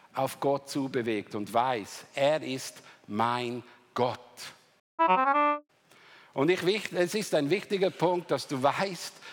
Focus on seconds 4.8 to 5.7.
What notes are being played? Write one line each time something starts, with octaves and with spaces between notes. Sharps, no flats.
E4
F#3
C4
C#4
D4